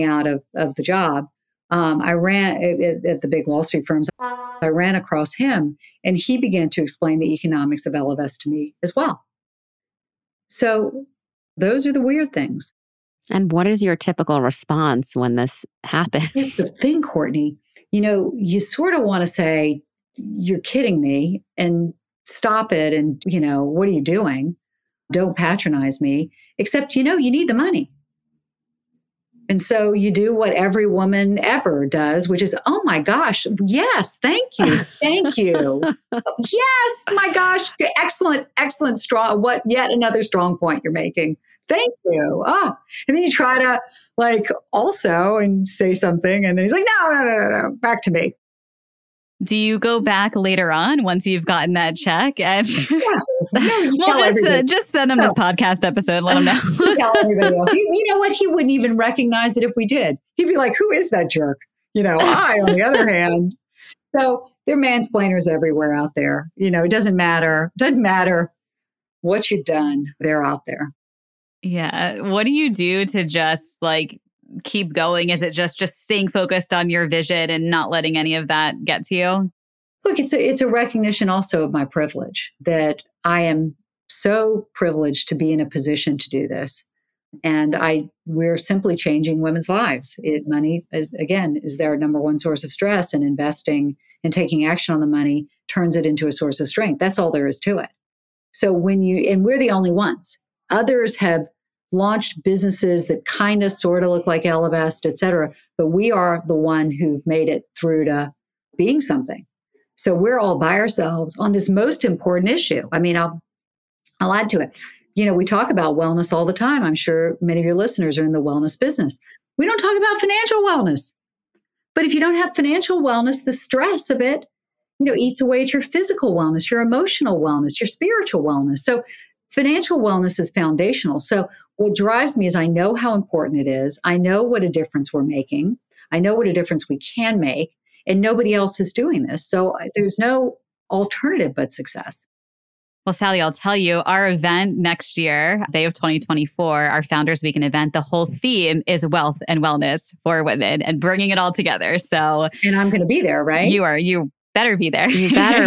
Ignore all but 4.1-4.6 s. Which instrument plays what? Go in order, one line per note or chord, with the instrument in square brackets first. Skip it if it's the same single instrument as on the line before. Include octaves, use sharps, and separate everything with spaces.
[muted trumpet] B3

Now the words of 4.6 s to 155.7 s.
I ran across him, and he began to explain the economics of Ellevest to me as well. So those are the weird things. And what is your typical response when this happens? It's the thing, Courtney. You know, you sort of want to say, "You're kidding me," and stop it. And you know, what are you doing? Don't patronize me. Except, you know, you need the money. And so you do what every woman ever does, which is, oh my gosh, yes, thank you, thank you. yes, my gosh, excellent, excellent, strong. What yet another strong point you're making. Thank you. Oh, and then you try to like also and say something, and then he's like, no, no, no, no, no, back to me. Do you go back later on once you've gotten that check? And yeah. no, we'll just uh, just send him this podcast episode. Let him know. tell everybody else. You, you know what? He wouldn't even recognize it if we did. He'd be like, "Who is that jerk?" You know. I, on the other hand, so there are mansplainers everywhere out there. You know, it doesn't matter. Doesn't matter what you've done. They're out there. Yeah. What do you do to just like keep going? Is it just just staying focused on your vision and not letting any of that get to you? Look, it's a, it's a recognition also of my privilege that I am so privileged to be in a position to do this. And I we're simply changing women's lives. It money is again is their number one source of stress and investing and taking action on the money turns it into a source of strength. That's all there is to it. So when you and we're the only ones. Others have launched businesses that kind of sort of look like Ellevest, et cetera. But we are the one who made it through to being something. So we're all by ourselves on this most important issue. I mean, I'll I'll add to it. You know, we talk about wellness all the time. I'm sure many of your listeners are in the wellness business. We don't talk about financial wellness. But if you don't have financial wellness, the stress of it, you know, eats away at your physical wellness, your emotional wellness, your spiritual wellness. So financial wellness is foundational. So what drives me is I know how important it is. I know what a difference we're making. I know what a difference we can make, and nobody else is doing this. So there's no alternative but success. Well, Sallie, I'll tell you, our event next year, Day of 2024, our Founders Weekend event, the whole theme is wealth and wellness for women and bringing it all together. So, and I'm going to be there, right? You are. You better be there. You better